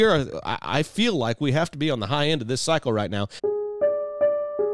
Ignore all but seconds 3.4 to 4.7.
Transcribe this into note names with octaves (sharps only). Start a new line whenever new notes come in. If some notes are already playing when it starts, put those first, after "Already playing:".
G#4
D5
D5
G#4